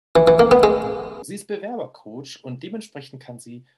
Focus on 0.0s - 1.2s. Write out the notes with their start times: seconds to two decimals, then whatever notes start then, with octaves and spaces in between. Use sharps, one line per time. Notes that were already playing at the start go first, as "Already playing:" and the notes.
0.16 E3
0.27 E3
0.39 A#3
0.51 B3
0.63 G#3